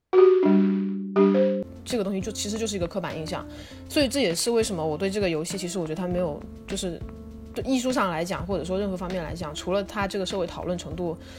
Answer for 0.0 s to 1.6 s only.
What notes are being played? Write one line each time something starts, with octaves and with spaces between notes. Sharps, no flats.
F#4
G4
G3 D4
G3 D4 G4
C5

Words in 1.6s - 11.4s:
这个东西就其实就是一个刻板印象，所以这也是为什么我对这个游戏，其实我觉得它没有就是。艺术上来讲，或者说任何方面来讲，除了它这个社会讨论程度，